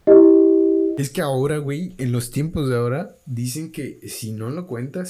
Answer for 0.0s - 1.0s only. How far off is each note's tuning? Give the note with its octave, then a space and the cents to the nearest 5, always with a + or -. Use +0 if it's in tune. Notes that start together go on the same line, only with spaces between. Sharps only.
E4 -5 G4 +0 D#5 +0